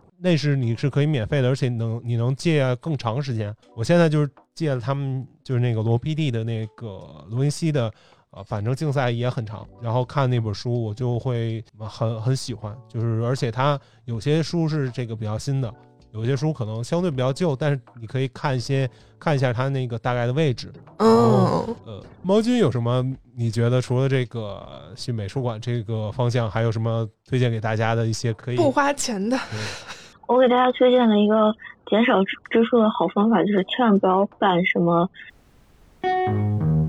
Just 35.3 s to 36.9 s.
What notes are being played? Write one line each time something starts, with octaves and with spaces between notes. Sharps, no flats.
F#4
G#2
D#2